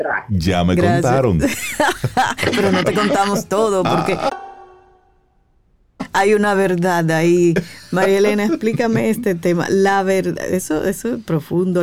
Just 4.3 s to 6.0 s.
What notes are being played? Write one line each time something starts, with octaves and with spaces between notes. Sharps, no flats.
F#4 G5